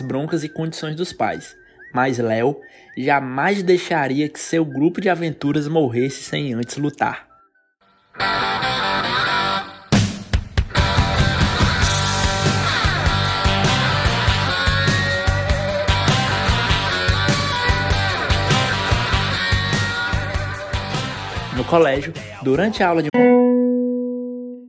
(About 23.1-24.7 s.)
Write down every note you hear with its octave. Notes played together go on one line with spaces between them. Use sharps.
B3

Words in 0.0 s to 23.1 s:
broncas e condições dos pais, mas Léo jamais deixaria que seu grupo de aventuras morresse sem antes lutar. No colégio, durante a aula de